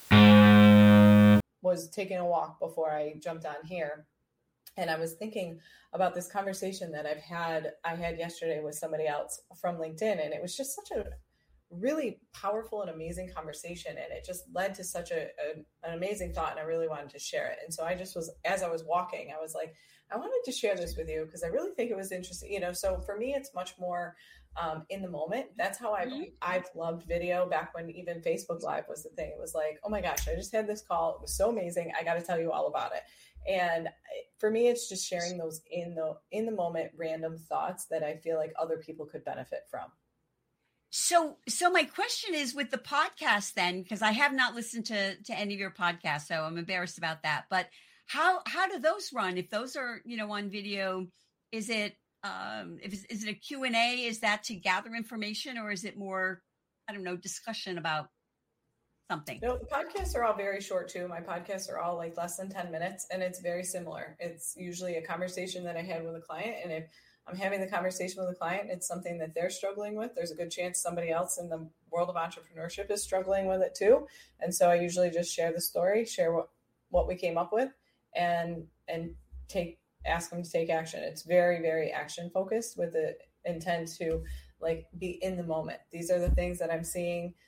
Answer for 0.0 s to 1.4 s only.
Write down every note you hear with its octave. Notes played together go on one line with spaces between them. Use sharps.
G#2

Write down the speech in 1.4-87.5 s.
was taking a walk before I jumped on here. And I was thinking about this conversation that I've had, I had yesterday with somebody else from LinkedIn. And it was just such a really powerful and amazing conversation and it just led to such a, a, an amazing thought and i really wanted to share it. And so i just was as i was walking i was like i wanted to share this with you because i really think it was interesting you know so for me it's much more um, in the moment. That's how i've mm-hmm. i've loved video. Back when even facebook live was the thing it was like oh my gosh i just had this call. It was so amazing. I got to tell you all about it. And for me it's just sharing those in the in the moment random thoughts that i feel like other people could benefit from so, so my question is with the podcast then, because I have not listened to to any of your podcasts, so I'm embarrassed about that. But how how do those run? If those are you know on video, is it um, if is it a Q and A? Is that to gather information, or is it more I don't know discussion about something? No, the podcasts are all very short too. My podcasts are all like less than ten minutes, and it's very similar. It's usually a conversation that I had with a client, and if I'm having the conversation with a client, it's something that they're struggling with. There's a good chance somebody else in the world of entrepreneurship is struggling with it too. And so I usually just share the story, share what, what we came up with and and take ask them to take action. It's very, very action focused with the intent to like be in the moment. These are the things that I'm seeing.